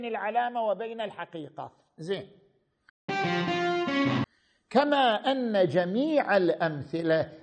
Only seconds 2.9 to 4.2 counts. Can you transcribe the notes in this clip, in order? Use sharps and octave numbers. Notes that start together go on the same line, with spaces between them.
G4
F3
F4
C#4
A2 C3